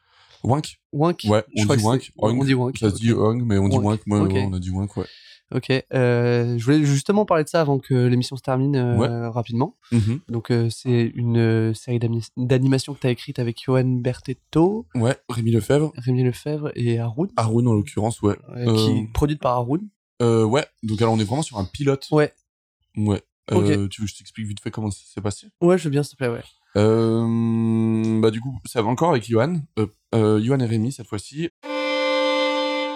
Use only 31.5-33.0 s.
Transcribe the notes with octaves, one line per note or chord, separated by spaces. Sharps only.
D4 C5